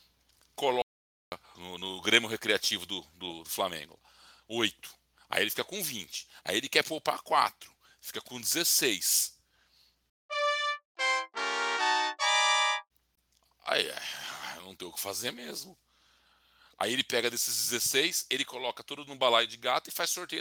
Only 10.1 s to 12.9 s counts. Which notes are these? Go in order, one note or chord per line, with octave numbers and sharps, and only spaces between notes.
D5
E4 C5 G5 C6
A3 C#4 F4 G4 A#4
D#4 F#4 A5
D5 D#5 G#5 A#5 B5 D6